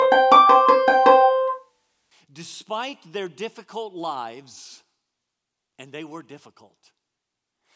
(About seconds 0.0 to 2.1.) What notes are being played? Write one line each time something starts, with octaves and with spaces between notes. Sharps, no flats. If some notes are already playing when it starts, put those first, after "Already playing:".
Already playing: C5
G5
D6
C5
C5
G5
C5